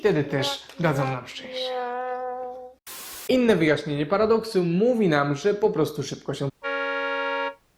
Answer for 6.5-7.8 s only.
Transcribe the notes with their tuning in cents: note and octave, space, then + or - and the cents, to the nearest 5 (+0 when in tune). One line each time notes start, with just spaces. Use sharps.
C#4 +0 A#4 +0